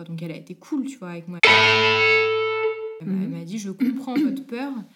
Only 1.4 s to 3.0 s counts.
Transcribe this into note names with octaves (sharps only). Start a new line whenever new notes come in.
A4 B5